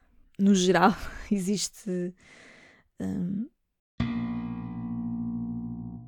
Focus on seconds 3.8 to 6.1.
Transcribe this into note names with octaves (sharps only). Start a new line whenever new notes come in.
A#1 B2 A#3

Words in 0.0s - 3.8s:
No geral, existe hum,